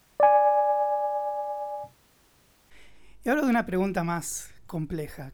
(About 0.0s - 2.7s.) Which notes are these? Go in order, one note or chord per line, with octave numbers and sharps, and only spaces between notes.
D5 G#5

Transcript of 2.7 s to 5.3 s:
Y ahora de una pregunta más compleja.